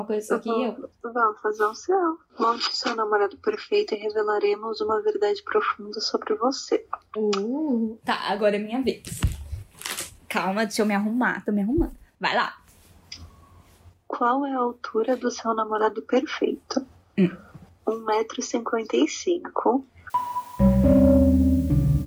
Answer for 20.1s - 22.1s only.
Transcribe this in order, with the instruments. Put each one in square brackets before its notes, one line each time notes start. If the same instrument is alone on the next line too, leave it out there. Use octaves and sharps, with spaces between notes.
[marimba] B5
[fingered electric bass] B1 [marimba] G3 C#5
[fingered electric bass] D#2 C4 C#4 [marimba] C#5 D5
[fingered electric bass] B1 D3 D4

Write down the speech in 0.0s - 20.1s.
coisa só que eu? Vamos- fazer o seu. Monte seu namorado perfeito e revelaremos uma verdade profunda sobre você. Uh, tá, agora é minha vez. Calma, deixa eu me arrumar. Tô me arrumando. Vai lá. Qual é a altura do seu namorado perfeito? Hum. 1,55m,